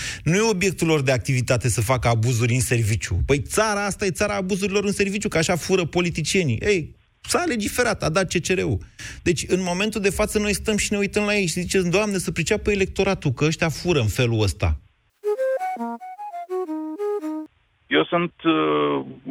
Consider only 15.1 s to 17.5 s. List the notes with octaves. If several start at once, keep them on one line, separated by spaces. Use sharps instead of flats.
G#4
C5
F#5
A#3
F#5
G#5
F5
F#4
D#4
G#4
D#4